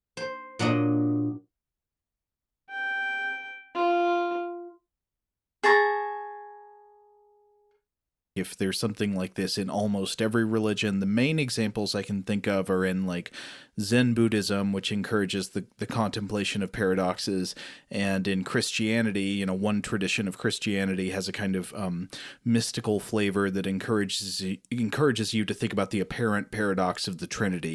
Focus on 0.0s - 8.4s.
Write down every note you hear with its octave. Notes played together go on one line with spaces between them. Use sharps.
C5
A#2 F#3 D4 D#5
G5
F4
G#4 A5 A#5 C#6